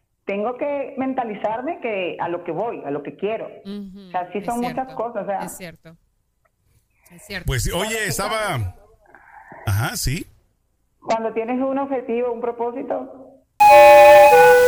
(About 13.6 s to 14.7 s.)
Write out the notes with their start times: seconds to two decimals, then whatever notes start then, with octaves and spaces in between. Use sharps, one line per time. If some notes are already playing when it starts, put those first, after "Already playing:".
Already playing: G#5
13.69 D5
14.31 B4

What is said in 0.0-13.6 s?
tengo que mentalizarme que a lo que voy, a lo que quiero. O sea, sí son muchas cosas. O sea. Es cierto. Es cierto. Pues oye, estaba... Ajá, sí. Cuando tienes un objetivo, un propósito,